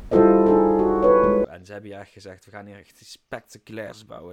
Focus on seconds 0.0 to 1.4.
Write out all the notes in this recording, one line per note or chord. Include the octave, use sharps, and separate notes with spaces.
G3 E4 F4 A4 C5 D#5
D#4 G#4 A4
F#4
B4 C#5
G#3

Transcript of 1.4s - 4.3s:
En ze hebben hier echt gezegd, we gaan hier echt iets spectaculairs bouwen.